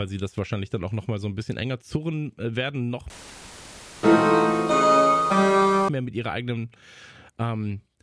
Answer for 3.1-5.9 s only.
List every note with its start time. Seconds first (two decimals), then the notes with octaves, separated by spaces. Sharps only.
4.03 E3 A3 C4 D#4 F4 F#4
4.69 C#3 D#5
5.30 G3